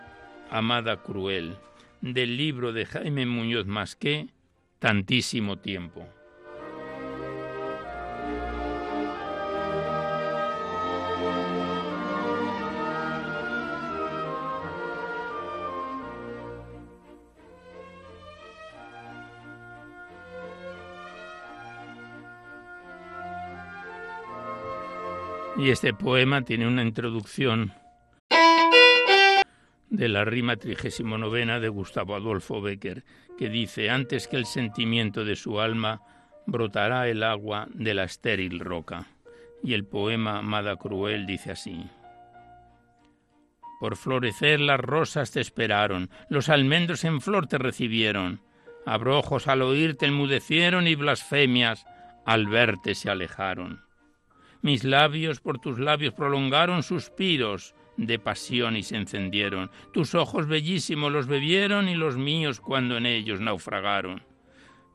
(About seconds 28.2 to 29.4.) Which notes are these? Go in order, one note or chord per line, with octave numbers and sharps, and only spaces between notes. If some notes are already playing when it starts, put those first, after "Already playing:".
E4
B4 F6
G4 G5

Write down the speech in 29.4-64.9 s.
de la rima trigésimo novena de Gustavo Adolfo Becker, que dice, antes que el sentimiento de su alma brotará el agua de la estéril roca. Y el poema Amada Cruel dice así. Por florecer las rosas te esperaron, los almendros en flor te recibieron, abrojos al oírte enmudecieron y blasfemias al verte se alejaron. Mis labios por tus labios prolongaron suspiros de pasión y se encendieron. Tus ojos bellísimos los bebieron y los míos cuando en ellos naufragaron.